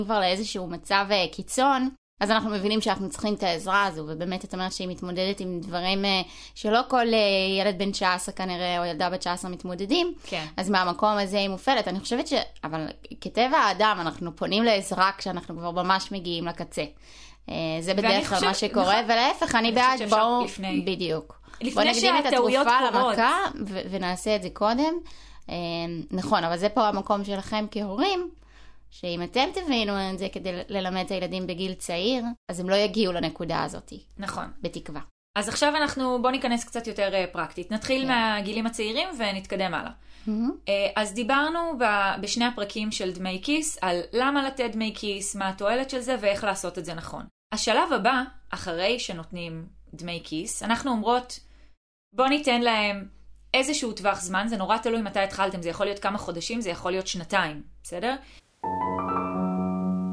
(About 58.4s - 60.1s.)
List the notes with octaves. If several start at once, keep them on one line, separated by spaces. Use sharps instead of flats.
F#2 A5
B5
F#2
D6
F#2 E6
D6
F#3
F#2
F#3